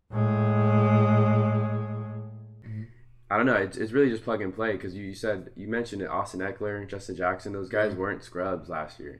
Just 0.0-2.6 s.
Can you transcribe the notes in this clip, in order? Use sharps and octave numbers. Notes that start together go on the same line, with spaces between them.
A2 G#3